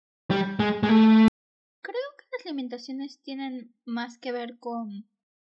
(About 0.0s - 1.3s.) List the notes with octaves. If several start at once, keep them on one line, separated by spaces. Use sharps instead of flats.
G3
G#3
G#3
A3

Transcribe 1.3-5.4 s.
Creo que las limitaciones tienen más que ver con